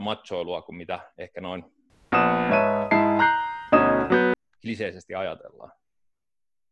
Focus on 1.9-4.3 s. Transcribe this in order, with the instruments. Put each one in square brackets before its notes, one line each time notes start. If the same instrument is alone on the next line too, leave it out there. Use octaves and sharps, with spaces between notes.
[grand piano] A#1 B3 F#5 D#6 E7
G#2 B4 C#5 E5 A5 D#7
G#2 G#3 E4 A5 C7
A#5 F#6 G6 C7
D2 B2 C#4 D#4 D#6 E7
F#3 B3 G6